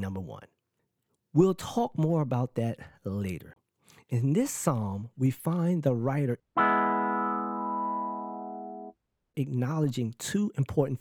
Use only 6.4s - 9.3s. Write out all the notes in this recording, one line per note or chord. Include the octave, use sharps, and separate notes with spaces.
G#3 B3 E4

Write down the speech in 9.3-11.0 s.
acknowledging two important